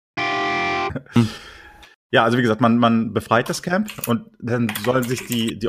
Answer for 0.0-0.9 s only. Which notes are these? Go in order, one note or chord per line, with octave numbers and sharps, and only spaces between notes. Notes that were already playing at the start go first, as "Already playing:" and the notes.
F4 G4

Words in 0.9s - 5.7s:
Hm. Ja, also wie gesagt, man, man befreit das Camp und dann sollen sich die, die